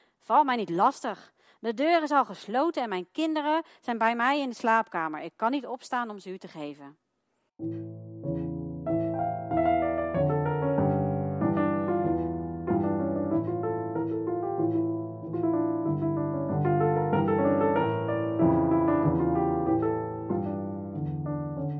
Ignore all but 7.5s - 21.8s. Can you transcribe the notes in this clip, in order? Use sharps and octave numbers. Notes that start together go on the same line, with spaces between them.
A2 E3
E2 C#3 E3 C#5
A2 E3 E5
G5
F5
E2 E3 F5
E5
F5
D5
D5
F2 D3 C#5
A4
A#4
C#4
G2 D3
G2 E3 D4
D4
F4
E2 E3
G2 E3 F4
D4
C#4
D4
A2 E3 E4
F4
A4
A2 E3 A#4
A4
F4
G4
A2 E3 F4
E4
A2 E3
F4
E4
D4
G2 D3 E4
E4
D4
C#4
G2 D3 D4
F4
A4
A#4
G2 E3 A#4
A4
C#4
D4
A4
A2 E3 A#4
D5
F2 C#3 E3 E4
E4
D4
E2 C#3 E3 D4
F4
G4
A2 E3 G4
A4
G2 E3 F4
D4
E2 D3
D4
D3 C#4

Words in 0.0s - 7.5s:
Val mij niet lastig. De deur is al gesloten en mijn kinderen zijn bij mij in de slaapkamer. Ik kan niet opstaan om ze u te geven.